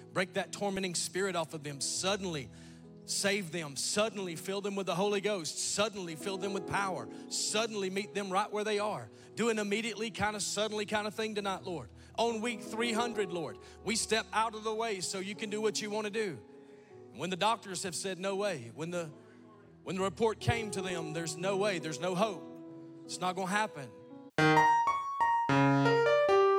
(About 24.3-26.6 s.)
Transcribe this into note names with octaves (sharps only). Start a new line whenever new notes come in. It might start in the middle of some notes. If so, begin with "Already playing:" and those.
D#3
A#5
C#6
A#5
C#3
A#4
D5
G4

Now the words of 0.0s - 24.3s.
break that tormenting spirit off of them. Suddenly save them. Suddenly fill them with the Holy Ghost. Suddenly fill them with power. Suddenly meet them right where they are. Do an immediately kind of suddenly kind of thing tonight, Lord. On week 300, Lord, we step out of the way so you can do what you want to do. When the doctors have said no way, when the when the report came to them, there's no way, there's no hope. It's not going to happen.